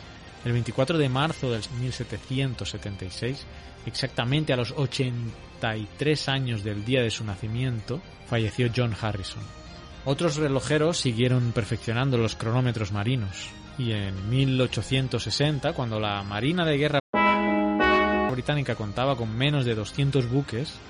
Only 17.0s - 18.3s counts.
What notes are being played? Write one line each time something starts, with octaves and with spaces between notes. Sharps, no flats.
G#3 E4
D#4
G#3 F#4
F#4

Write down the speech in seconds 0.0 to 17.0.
El 24 de marzo del 1776, exactamente a los 83 años del día de su nacimiento, falleció John Harrison. Otros relojeros siguieron perfeccionando los cronómetros marinos, y en 1860, cuando la Marina de Guerra